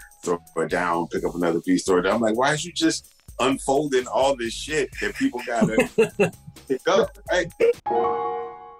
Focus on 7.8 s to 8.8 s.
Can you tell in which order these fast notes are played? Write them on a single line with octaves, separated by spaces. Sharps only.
G#5 A#4 F#5 C6 C#6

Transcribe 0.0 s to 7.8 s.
throw it down, pick up another piece, throw it down. I'm like, why is you just unfolding all this shit that people gotta pick up, right?